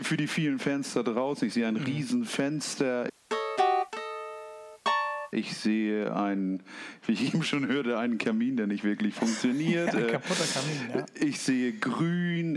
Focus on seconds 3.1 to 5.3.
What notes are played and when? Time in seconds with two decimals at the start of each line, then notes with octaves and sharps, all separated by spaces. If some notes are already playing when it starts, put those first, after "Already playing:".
3.31 A4 C#5 D#5
3.57 F#4 G4 D#5
3.93 A4 D#5
4.86 D5 A5 A#5 C#6